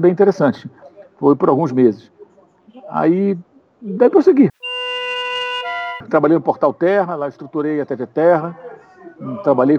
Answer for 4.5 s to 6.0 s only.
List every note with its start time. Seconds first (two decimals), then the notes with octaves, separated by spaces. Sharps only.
4.63 B4 F7
5.64 F5 B5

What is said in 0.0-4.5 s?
bem interessante. Foi por alguns meses. Aí, daí prossegui.